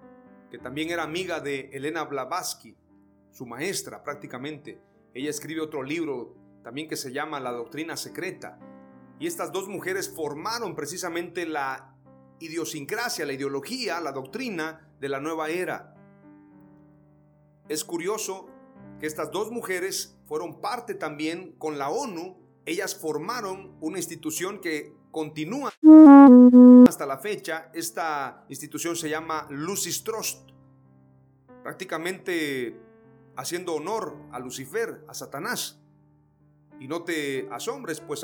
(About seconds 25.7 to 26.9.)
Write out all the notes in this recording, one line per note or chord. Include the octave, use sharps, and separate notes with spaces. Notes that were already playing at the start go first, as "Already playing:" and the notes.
D#4
C#4
B3
B3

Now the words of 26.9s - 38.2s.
hasta la fecha. Esta institución se llama Lucis Trust. Prácticamente haciendo honor a Lucifer, a Satanás. Y no te asombres, pues